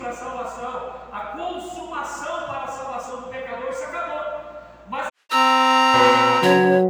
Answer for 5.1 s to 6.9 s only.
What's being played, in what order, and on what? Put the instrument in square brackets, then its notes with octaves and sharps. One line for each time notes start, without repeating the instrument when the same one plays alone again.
[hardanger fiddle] C4 A#5 [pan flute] E6
[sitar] A#2 B4
[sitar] C#3 [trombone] F#3 [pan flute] C#5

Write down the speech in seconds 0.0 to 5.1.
para a salvação, a consumação para a salvação do pecador. Isso acabou. Mas